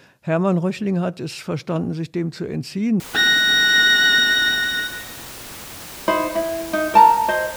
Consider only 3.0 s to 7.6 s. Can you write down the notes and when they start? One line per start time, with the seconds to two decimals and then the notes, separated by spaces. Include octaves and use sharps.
3.16 F#6 A#6
6.08 D#4 E4 C5 B5
6.35 E4
6.73 D#4
6.94 A#4 A5 A#5
7.28 C5 D#5